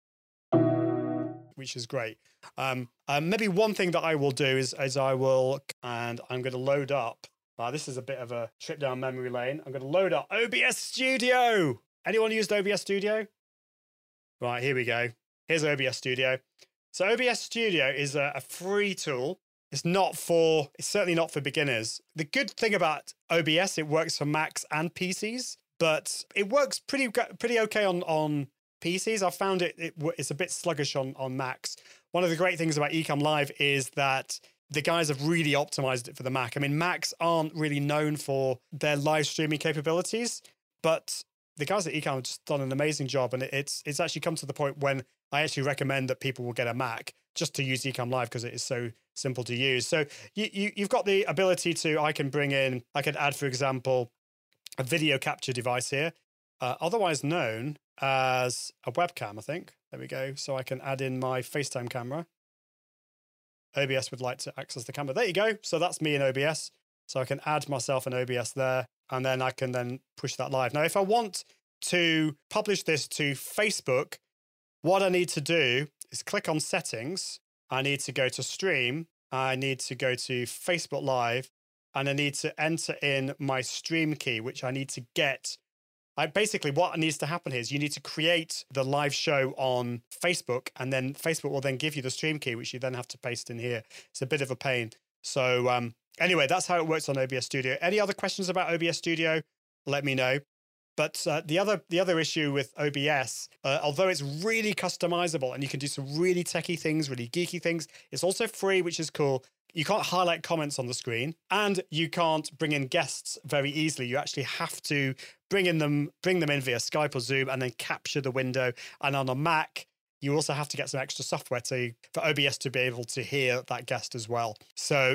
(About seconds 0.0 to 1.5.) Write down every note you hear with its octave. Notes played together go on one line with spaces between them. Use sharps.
B2 D#3 E4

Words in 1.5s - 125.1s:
which is great. Um, um, maybe one thing that I will do is is I will and I'm going to load up. Uh, this is a bit of a trip down memory lane. I'm going to load up OBS Studio. Anyone used OBS Studio? Right here we go. Here's OBS Studio. So OBS Studio is a, a free tool it's not for, it's certainly not for beginners. The good thing about OBS, it works for Macs and PCs, but it works pretty pretty okay on on PCs. I found it, it it's a bit sluggish on on Macs. One of the great things about Ecamm Live is that the guys have really optimized it for the Mac. I mean, Macs aren't really known for their live streaming capabilities, but the guys at Ecamm have just done an amazing job, and it's it's actually come to the point when I actually recommend that people will get a Mac just to use Ecamm Live because it is so simple to use. So you, you you've got the ability to I can bring in I can add for example a video capture device here, uh, otherwise known as a webcam. I think there we go. So I can add in my FaceTime camera. OBS would like to access the camera. There you go. So that's me in OBS. So I can add myself an OBS there, and then I can then push that live. Now, if I want to publish this to Facebook, what I need to do is click on settings. I need to go to stream. I need to go to Facebook Live. and I need to enter in my stream key, which I need to get. I basically what needs to happen here is you need to create the live show on Facebook, and then Facebook will then give you the stream key, which you then have to paste in here. It's a bit of a pain. So um, anyway, that's how it works on OBS Studio. Any other questions about OBS Studio? Let me know. But uh, the other the other issue with OBS, uh, although it's really customizable and you can do some really techie things, really geeky things, it's also free, which is cool. You can't highlight comments on the screen, and you can't bring in guests very easily. You actually have to bring in them, bring them in via Skype or Zoom, and then capture the window. And on a Mac, you also have to get some extra software to for OBS to be able to hear that guest as well. So